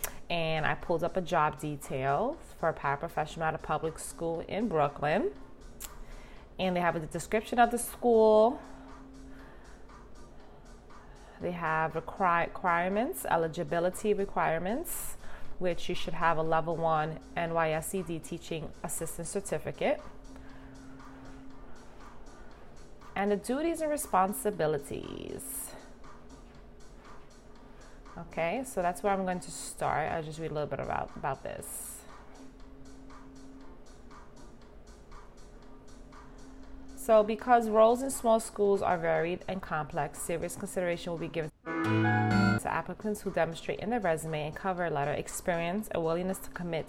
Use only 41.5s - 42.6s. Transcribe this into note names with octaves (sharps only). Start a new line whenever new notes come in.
F2 E3 B3
A2 B4
G2 B4 F#5 G#5
A1 G3 F5 F#6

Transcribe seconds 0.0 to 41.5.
and I pulled up a job detail for a paraprofessional at a public school in Brooklyn. And they have a description of the school. They have requirements, eligibility requirements, which you should have a level one NYSED teaching assistant certificate and the duties and responsibilities. Okay, so that's where I'm going to start. I'll just read a little bit about, about this. So, because roles in small schools are varied and complex, serious consideration will be given